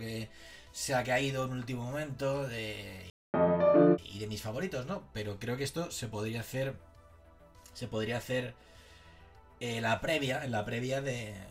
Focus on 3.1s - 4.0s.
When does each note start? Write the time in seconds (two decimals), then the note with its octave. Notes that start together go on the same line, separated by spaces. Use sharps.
3.34 F2 D#5
3.60 D5
3.74 D3 F3